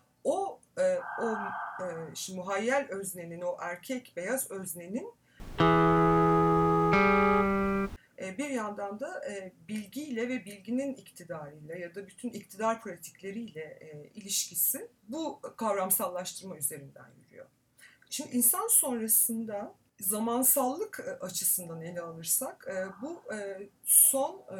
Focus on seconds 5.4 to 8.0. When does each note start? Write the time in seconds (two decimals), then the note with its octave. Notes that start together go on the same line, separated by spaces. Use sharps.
5.60 E3 G#4
6.93 G3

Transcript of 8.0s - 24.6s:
e, bir yandan da e, bilgiyle ve bilginin iktidarıyla ya da bütün iktidar pratikleriyle e, ilişkisi bu kavramsallaştırma üzerinden yürüyor. Şimdi insan sonrasında zamansallık e, açısından ele alırsak e, bu e, son